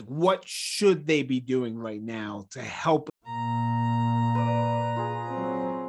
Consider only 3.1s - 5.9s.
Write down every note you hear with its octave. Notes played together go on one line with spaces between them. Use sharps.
A#2 A#5
B4 D5
F4 G#4
F#3 C4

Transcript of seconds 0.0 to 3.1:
what should they be doing right now to help